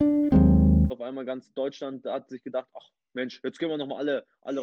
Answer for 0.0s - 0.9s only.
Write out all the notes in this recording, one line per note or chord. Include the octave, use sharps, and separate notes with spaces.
D4
D#2 F#3 G#3 C4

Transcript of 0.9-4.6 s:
Auf einmal ganz Deutschland hat sich gedacht, ach Mensch, jetzt gehen wir nochmal alle, alle